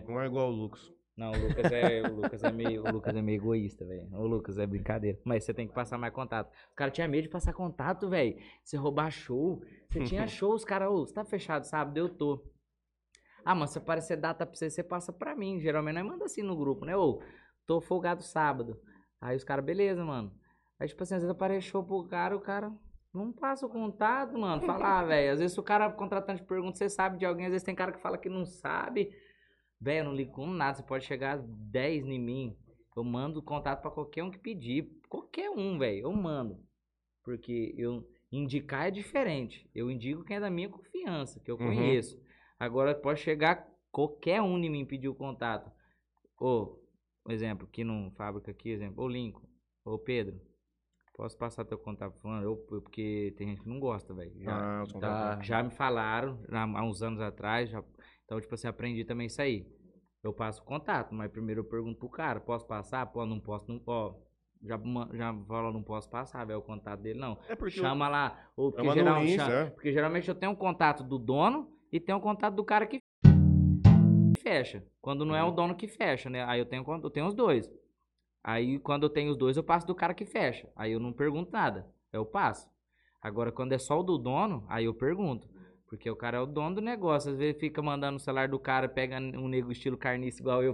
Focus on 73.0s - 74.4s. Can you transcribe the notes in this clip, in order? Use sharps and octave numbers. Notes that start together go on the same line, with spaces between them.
F2 D3 F#3 A3
A2 E3 G#3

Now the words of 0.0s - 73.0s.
Não é igual o Lucas. Não, o Lucas é, o Lucas é meio, o Lucas é meio egoísta, velho. O Lucas é brincadeira. Mas você tem que passar mais contato. Os caras tinham medo de passar contato, velho. Você roubar show. Você tinha show, os caras, ô, você tá fechado sábado? Eu tô. Ah, mas se aparecer data pra você, você passa pra mim. Geralmente nós manda assim no grupo, né? Ô, tô folgado sábado. Aí os caras, beleza, mano. Aí, tipo assim, às vezes aparece show pro cara, o cara não passa o contato, mano. Fala, ah, velho. Às vezes o cara contratante pergunta, você sabe de alguém. Às vezes tem cara que fala que não sabe. Velho, eu não ligo com nada. Você pode chegar 10 em mim. Eu mando contato pra qualquer um que pedir. Qualquer um, velho. Eu mando. Porque eu indicar é diferente. Eu indico quem é da minha confiança, que eu Uhum. conheço. Agora pode chegar qualquer um em mim pedir o contato. Ô, um exemplo, aqui no fábrica aqui, exemplo, ô Lincoln, ô Pedro, posso passar teu contato fulano? Eu- eu- porque tem gente que não gosta, velho. Já, Ah, Tá. já me falaram há uns anos atrás, já, então, tipo assim, aprendi também isso aí. Eu passo o contato, mas primeiro eu pergunto pro cara, posso passar? Pô, não posso, não posso. Já, já fala, não posso passar, velho, o contato dele, não. É porque Chama lá, ou porque, Chama no geral- Insta, chama- é. porque geralmente eu tenho um contato do dono e tenho um contato do cara que